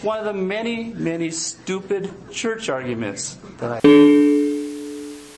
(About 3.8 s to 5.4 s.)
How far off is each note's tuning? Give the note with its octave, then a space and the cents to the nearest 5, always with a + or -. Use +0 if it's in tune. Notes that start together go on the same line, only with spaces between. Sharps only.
D4 +0 A4 -35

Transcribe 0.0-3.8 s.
one of the many, many stupid church arguments that I